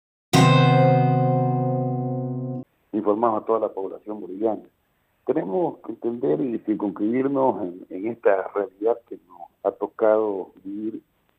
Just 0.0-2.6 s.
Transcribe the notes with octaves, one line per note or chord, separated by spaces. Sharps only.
C3 D#3 B3 F#4 C5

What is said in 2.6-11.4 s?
informados a toda la población boliviana. Tenemos que entender y circunscribirnos en, esta realidad que nos ha tocado vivir,